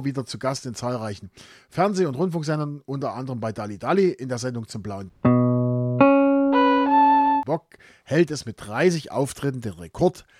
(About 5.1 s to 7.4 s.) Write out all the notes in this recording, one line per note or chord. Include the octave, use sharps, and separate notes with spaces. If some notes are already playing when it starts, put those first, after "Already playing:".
B2
C#4
B4
A5